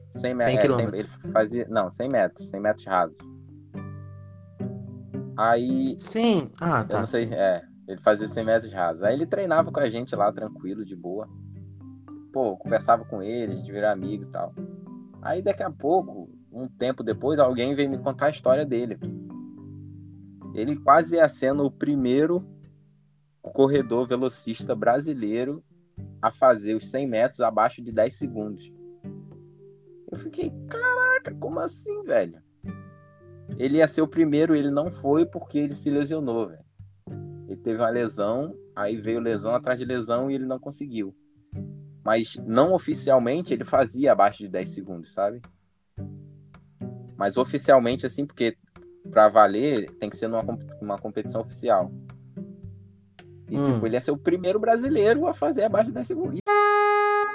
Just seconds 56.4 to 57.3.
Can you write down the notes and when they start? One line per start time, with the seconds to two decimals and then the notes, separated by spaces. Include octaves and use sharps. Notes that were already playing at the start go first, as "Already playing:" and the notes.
56.48 G#4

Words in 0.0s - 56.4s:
100, me- 100 é, quilômetros. ele fazia, não, 100 metros. 100 metros rasos. Aí. Sim. Ah, Eu tá. não sei, é. Ele fazia 100 metros rasos. Aí ele treinava com a gente lá, tranquilo, de boa. Pô, conversava com ele, a gente virava amigo e tal. Aí daqui a pouco, um tempo depois, alguém veio me contar a história dele. Ele quase ia sendo o primeiro corredor velocista brasileiro a fazer os 100 metros abaixo de 10 segundos. Eu fiquei, caraca, como assim, velho? Ele ia ser o primeiro, ele não foi porque ele se lesionou, velho. Ele teve uma lesão, aí veio lesão atrás de lesão e ele não conseguiu. Mas não oficialmente ele fazia abaixo de 10 segundos, sabe? Mas oficialmente, assim, porque pra valer tem que ser numa uma competição oficial. E, Hum. tipo, ele ia ser o primeiro brasileiro a fazer abaixo de 10 segundos.